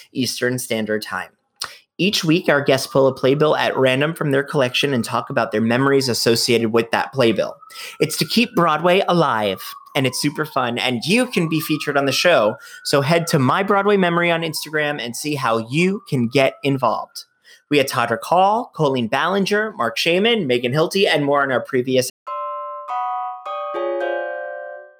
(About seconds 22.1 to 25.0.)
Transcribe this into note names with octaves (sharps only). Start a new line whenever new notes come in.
D5 C6 E6
F#5 B5 C#6 D#6
D5 G5 C#6 D#6
F4 G#4 C#5 G#5
F#4 C5 D5 F5 G6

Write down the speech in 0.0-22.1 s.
Eastern Standard Time. Each week, our guests pull a playbill at random from their collection and talk about their memories associated with that playbill. It's to keep Broadway alive, and it's super fun, and you can be featured on the show. So head to My Broadway Memory on Instagram and see how you can get involved. We had Todrick Hall, Colleen Ballinger, Marc Shaiman, Megan Hilty, and more in our previous